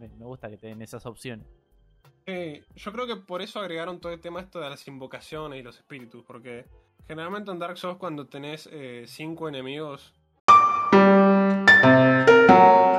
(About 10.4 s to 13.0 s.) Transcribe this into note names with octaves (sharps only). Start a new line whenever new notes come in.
D6
G3
A6
C3
A#4
F#3